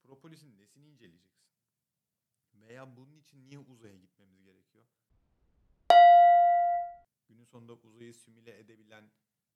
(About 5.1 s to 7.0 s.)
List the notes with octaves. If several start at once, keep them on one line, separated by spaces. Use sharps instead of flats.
F5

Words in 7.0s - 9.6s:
Günün sonunda uzayı simüle edebilen